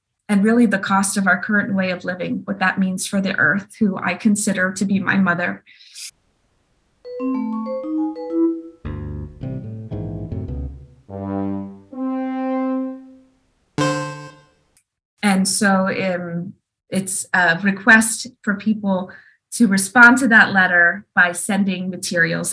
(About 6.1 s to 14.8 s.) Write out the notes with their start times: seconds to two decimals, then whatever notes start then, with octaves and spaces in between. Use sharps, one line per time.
7.05 B4
7.20 C4
7.34 A3
7.53 C#6
7.66 C5
7.84 D#4
7.98 G#5
8.16 B4
8.30 E4
8.85 G1 D2
9.41 A1 C3 G3
9.64 A2
9.91 A#1 G#2 D#3 E3
10.32 F#2 A2 C3
10.48 C#2 B2
11.10 G2
11.94 C4
13.78 D3 C5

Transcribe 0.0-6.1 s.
and really the cost of our current way of living, what that means for the earth, who I consider to be my mother.